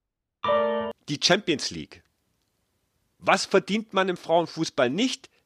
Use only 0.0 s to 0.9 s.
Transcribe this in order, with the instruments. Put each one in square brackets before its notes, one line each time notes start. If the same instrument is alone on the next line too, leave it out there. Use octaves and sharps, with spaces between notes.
[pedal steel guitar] A3 A#4 D6 [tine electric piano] D5 B5